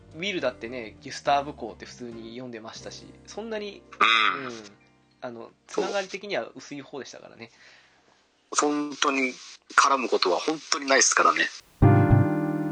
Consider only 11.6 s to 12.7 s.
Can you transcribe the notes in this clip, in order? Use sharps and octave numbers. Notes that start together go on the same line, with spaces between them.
G#2 C3 D#3 G3 D4 F4
G#2 C3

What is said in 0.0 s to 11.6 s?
ウィルだってねギュスターブ校って普通に読んでましたしそんなにうん。うんあのつながり的には薄い方でしたからね本当に絡むことは本当にないですからね。